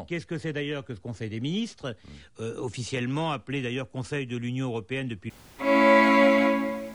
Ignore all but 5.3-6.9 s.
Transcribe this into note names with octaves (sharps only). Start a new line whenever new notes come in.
A3 C#4 E4 C#5 F5